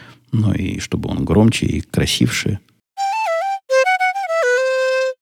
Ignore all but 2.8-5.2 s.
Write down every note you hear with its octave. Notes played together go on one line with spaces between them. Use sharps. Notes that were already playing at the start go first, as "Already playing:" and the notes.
G5
A5
E5
G5
C5
F#5
F#5
G5
F#5
E5
B4
C5